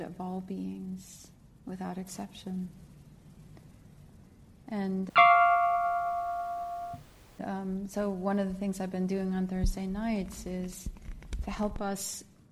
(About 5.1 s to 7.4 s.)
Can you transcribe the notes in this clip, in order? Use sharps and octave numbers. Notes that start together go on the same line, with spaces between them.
F5 C#6 D6 E6 F6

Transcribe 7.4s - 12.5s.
um, so, one of the things I've been doing on Thursday nights is to help us,